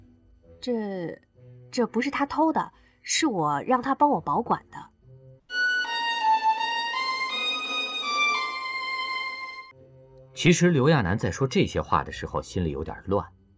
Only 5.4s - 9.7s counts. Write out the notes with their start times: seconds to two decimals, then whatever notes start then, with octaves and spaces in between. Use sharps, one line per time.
5.52 F#6
5.87 A#5
6.23 A5
6.60 A#5
6.96 C6
7.31 D#6
7.67 D#6
8.04 D6
8.39 C6